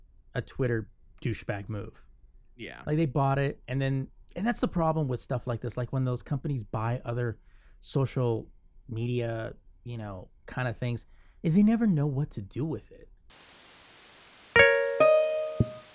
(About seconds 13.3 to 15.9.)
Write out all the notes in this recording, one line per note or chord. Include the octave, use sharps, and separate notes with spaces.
A#4 C#5
D#5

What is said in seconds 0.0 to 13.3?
a Twitter douchebag move. Yeah. Like they bought it, and then and that's the problem with stuff like this. Like when those companies buy other social media, you know, kind of things, is they never know what to do with it.